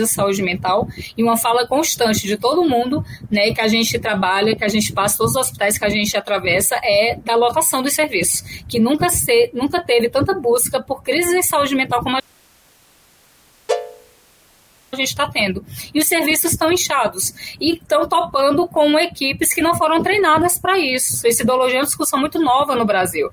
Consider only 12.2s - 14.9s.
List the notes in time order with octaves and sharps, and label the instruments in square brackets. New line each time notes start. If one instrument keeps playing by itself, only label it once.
[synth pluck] A4 B4 C#5 D5 F5